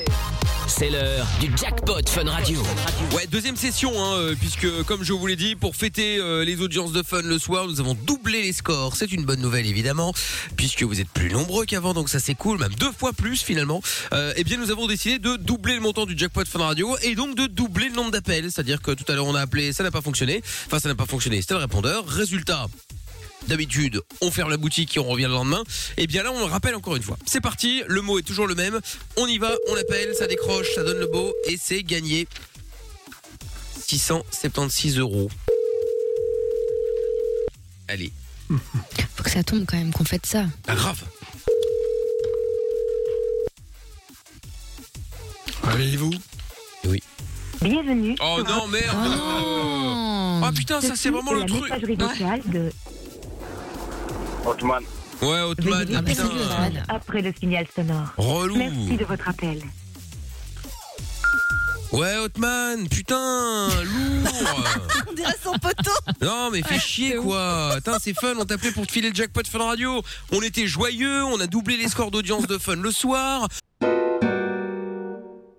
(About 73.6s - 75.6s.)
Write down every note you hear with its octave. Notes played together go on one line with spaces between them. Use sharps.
F4 F#4 A4 B4 D#5
G3 A#3 F#4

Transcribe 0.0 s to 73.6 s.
C'est l'heure du jackpot Fun Radio. Ouais, deuxième session, hein, euh, puisque comme je vous l'ai dit, pour fêter euh, les audiences de fun le soir, nous avons doublé les scores. C'est une bonne nouvelle évidemment, puisque vous êtes plus nombreux qu'avant, donc ça c'est cool, même deux fois plus finalement. Euh, eh bien, nous avons décidé de doubler le montant du jackpot Fun Radio et donc de doubler le nombre d'appels. C'est-à-dire que tout à l'heure on a appelé, ça n'a pas fonctionné. Enfin, ça n'a pas fonctionné. C'était le répondeur. Résultat. D'habitude, on ferme la boutique et on revient le lendemain. Et bien là, on le rappelle encore une fois. C'est parti, le mot est toujours le même. On y va, on appelle, ça décroche, ça donne le beau et c'est gagné. 676 euros. Allez, Faut que ça tombe quand même qu'on fête ça. pas grave. Réveillez-vous. Oui. Bienvenue. Oh non, merde. Ah putain, ça c'est vraiment le la truc. messagerie vocale de Otman. Ouais, Otman, putain. message après le signal sonore. Relou. Merci de votre appel. Ouais, Otman, putain, lourd. On dirait son poteau. Non mais fais chier quoi Attends c'est fun, on t'appelait pour te filer le jackpot Fun Radio On était joyeux, on a doublé les scores d'audience de Fun le soir